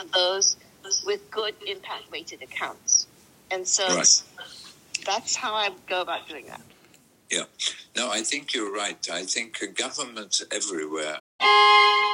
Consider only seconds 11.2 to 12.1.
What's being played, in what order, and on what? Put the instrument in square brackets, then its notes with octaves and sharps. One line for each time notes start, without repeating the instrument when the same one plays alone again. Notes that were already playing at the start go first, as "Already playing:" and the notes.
[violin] G#4 C6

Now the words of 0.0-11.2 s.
those with good impact weighted accounts. And so right. that's how I go about doing that. Yeah. No, I think you're right. I think governments everywhere